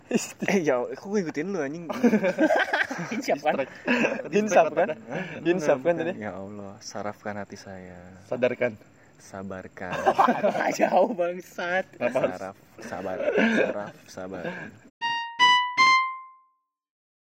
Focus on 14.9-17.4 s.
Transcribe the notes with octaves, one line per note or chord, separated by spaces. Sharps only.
A#5
B5
C6